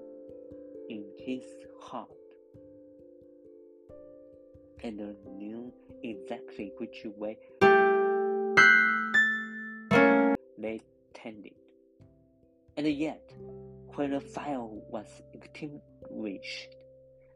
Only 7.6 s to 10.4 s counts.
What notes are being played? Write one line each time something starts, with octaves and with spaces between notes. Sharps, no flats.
A3 G4
E6 F#6 G6 B6 C7
A6
A3 A#3 C#4